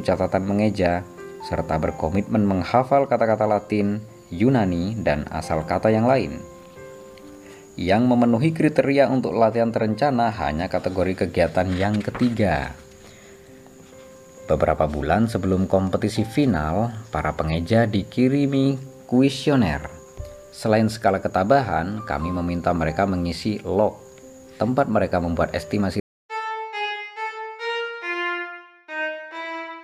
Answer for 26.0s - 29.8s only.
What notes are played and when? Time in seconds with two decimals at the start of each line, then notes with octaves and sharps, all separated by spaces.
26.30 A4
26.73 G#4
27.16 A4
27.60 A#4
28.02 F4
28.89 D#4
29.32 E4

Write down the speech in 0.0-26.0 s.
catatan mengeja, serta berkomitmen menghafal kata-kata Latin, Yunani, dan asal kata yang lain. Yang memenuhi kriteria untuk latihan terencana hanya kategori kegiatan yang ketiga. Beberapa bulan sebelum kompetisi final, para pengeja dikirimi kuesioner. Selain skala ketabahan, kami meminta mereka mengisi log, tempat mereka membuat estimasi